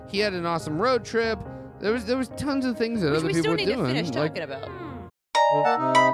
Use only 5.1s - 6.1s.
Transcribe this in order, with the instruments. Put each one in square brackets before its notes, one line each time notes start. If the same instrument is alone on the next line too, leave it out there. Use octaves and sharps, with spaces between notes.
[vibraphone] D5 D#5 G#5 [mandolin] A#5
[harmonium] D3
[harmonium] A#3 F#5 A5 [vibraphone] E6
[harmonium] C3 D#4
[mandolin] B5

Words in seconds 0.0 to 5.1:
He had an awesome road trip. There was there was tons of things that Which other we people still were need doing. to finish like, talking about.